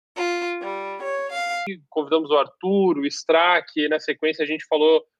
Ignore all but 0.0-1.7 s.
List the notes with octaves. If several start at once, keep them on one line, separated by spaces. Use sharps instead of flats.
F4
G3
C#5
F5